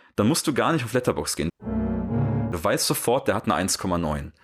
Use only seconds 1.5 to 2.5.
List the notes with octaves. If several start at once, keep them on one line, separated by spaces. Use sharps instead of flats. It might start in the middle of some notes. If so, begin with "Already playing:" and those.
B1 F#2 B2 A3 A#3
D2 A2 C#3 G#3 A#3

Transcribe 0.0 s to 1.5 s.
dann musst du gar nicht auf Letterbox gehen.